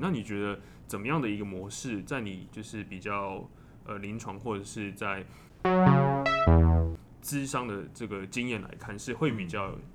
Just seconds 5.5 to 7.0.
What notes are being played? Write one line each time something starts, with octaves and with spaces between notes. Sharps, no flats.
F#3
C#3
E5
E2